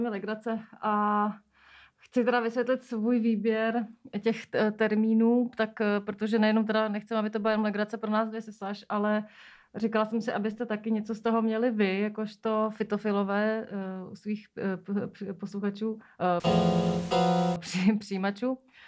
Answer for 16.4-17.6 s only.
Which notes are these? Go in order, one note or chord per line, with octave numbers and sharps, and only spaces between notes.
E2 A2 E3 F3
F3 F#3 F4 B4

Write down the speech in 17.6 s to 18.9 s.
přijímačů.